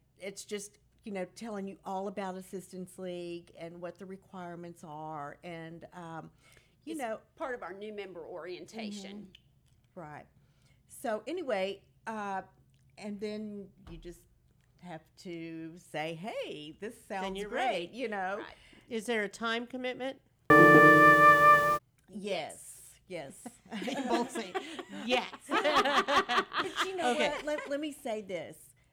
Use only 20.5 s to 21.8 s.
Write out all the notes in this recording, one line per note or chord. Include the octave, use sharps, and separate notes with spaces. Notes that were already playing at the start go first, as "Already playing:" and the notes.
Already playing: D3 D#3 D5
F3
D#3